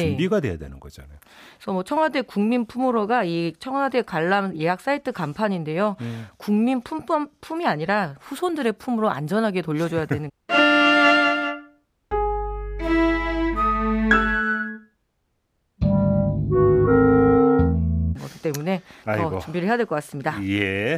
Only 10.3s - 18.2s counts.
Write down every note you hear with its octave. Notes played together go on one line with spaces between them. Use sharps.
D4 F5
G1 G#4
E4 E5
A3 D#6
E6 F#6 G#6
G#1 D2 G3
G2 F#4
D3 C4 A#4
E2 A3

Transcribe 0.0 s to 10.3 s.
준비가 돼야 되는 거잖아요. 그래서 뭐 청와대 국민 품으로가 이 청와대 관람 예약 사이트 간판인데요. 음. 국민 품품 품이 아니라 후손들의 품으로 안전하게 돌려줘야 되는